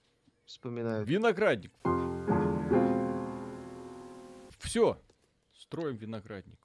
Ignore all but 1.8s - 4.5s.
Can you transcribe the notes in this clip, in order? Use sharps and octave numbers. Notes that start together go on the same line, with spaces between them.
F2 C3 F3 C6
E2 D3 F3 G#3
B2 G#3 C4 F4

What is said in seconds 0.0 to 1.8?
вспоминаю. Виноградник.